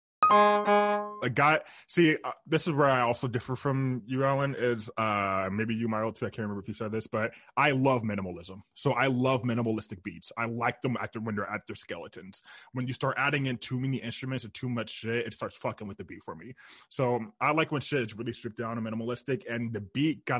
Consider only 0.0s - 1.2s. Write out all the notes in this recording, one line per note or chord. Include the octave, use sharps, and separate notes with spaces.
D#6
G#3 C6
G#3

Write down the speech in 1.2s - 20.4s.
It got see. Uh, this is where I also differ from you, Alan. Is uh maybe you, Milo, too. I can't remember if you said this, but I love minimalism. So I love minimalistic beats. I like them at the, when they're at their skeletons. When you start adding in too many instruments and too much shit, it starts fucking with the beat for me. So I like when shit is really stripped down and minimalistic, and the beat got